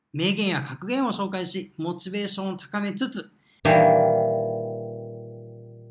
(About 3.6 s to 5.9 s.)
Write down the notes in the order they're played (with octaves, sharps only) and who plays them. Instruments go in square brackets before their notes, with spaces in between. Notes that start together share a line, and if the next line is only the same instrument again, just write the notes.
[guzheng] A#2 D#3 E3 G3 D#4 A#4